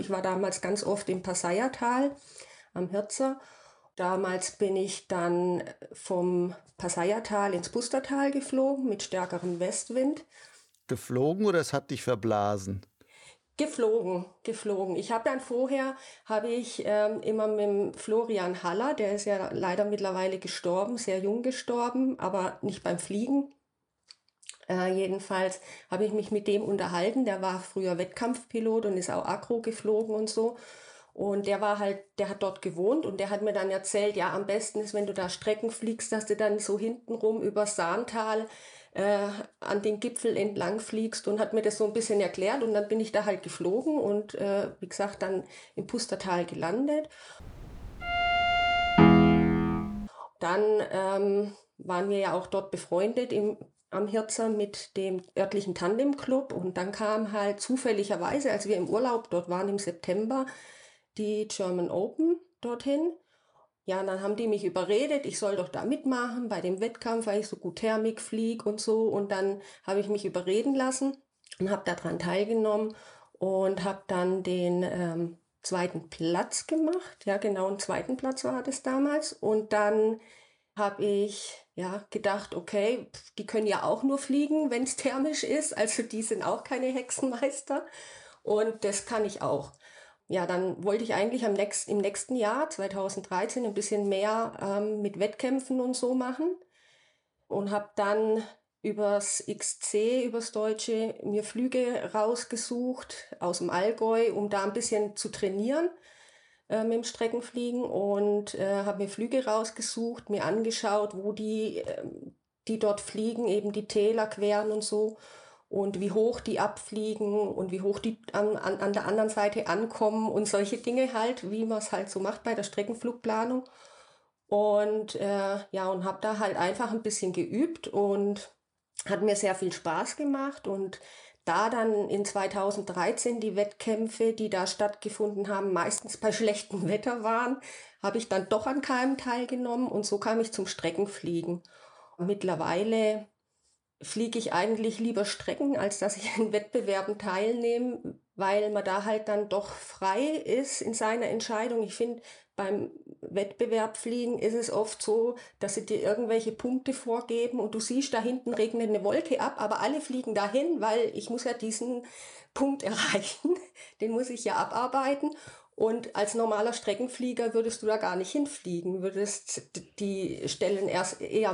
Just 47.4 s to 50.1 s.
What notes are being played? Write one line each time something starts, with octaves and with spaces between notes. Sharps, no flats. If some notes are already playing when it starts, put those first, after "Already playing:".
F5
E2 G#3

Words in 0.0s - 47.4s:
Ich war damals ganz oft im Passaiertal am Hirzer. Damals bin ich dann vom Passaiertal ins Pustertal geflogen mit stärkerem Westwind. Geflogen oder es hat dich verblasen? Geflogen, geflogen. Ich habe dann vorher, habe ich ähm, immer mit Florian Haller, der ist ja leider mittlerweile gestorben, sehr jung gestorben, aber nicht beim Fliegen. Äh, jedenfalls habe ich mich mit dem unterhalten. Der war früher Wettkampfpilot und ist auch Akro geflogen und so. Und der war halt, der hat dort gewohnt und der hat mir dann erzählt, ja, am besten ist, wenn du da Strecken fliegst, dass du dann so hintenrum über Sahntal äh, an den Gipfel entlang fliegst und hat mir das so ein bisschen erklärt und dann bin ich da halt geflogen und äh, wie gesagt dann im Pustertal gelandet.